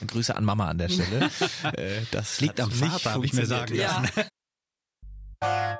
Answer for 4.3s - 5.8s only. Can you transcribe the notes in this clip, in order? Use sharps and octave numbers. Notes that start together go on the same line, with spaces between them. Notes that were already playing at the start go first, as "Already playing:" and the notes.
G1
G#2 F3 F#3 F4 D5 F#5 A5 D6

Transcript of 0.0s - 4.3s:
Grüße an Mama an der Stelle. Äh, das liegt am Vater, habe ich mir sagen lassen.